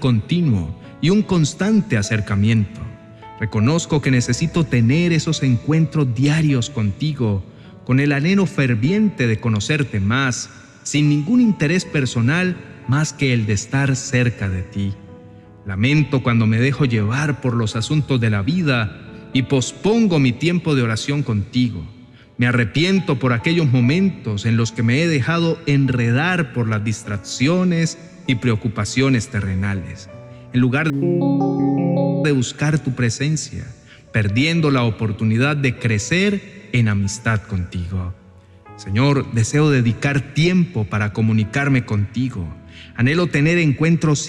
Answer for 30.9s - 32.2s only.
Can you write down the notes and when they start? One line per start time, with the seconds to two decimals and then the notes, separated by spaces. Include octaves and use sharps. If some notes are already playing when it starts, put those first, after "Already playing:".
Already playing: C#3
31.02 F3
31.21 C#4
31.40 G4
31.59 C#3
31.78 F3
31.97 C#4